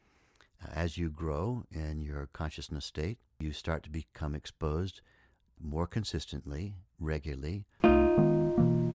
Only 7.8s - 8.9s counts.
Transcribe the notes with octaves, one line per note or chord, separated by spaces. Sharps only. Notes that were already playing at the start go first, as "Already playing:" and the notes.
C2 A3 D#4 F4
D#3 G#3 B3
B2 E3 A#3